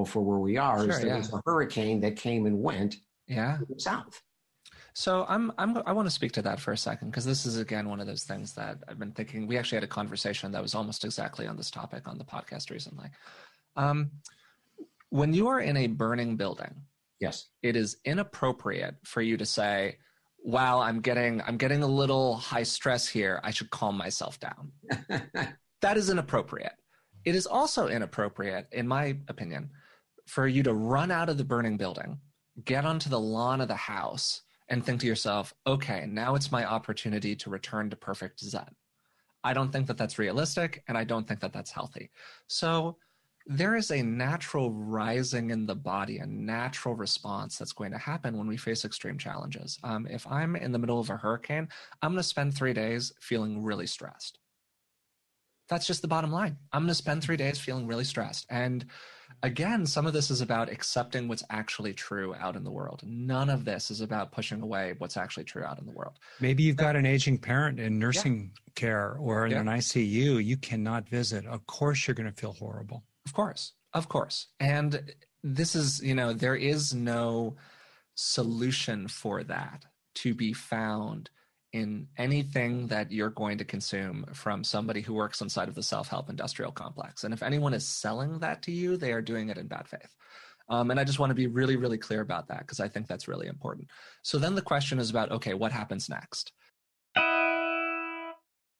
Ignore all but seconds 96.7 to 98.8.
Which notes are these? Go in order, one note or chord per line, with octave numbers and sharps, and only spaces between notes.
E4 D#5 F#5